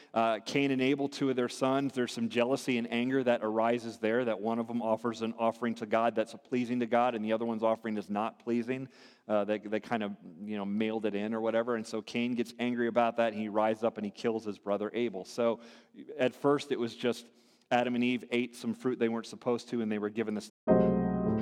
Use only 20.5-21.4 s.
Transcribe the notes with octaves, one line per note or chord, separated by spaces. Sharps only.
C#2 C3 F#3 A3 C5 D#5
A2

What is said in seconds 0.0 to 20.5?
Uh, Cain and Abel, two of their sons. There's some jealousy and anger that arises there, that one of them offers an offering to God that's pleasing to God, and the other one's offering is not pleasing. Uh, they, they kind of you know mailed it in or whatever and so cain gets angry about that and he rises up and he kills his brother abel so at first it was just adam and eve ate some fruit they weren't supposed to and they were given this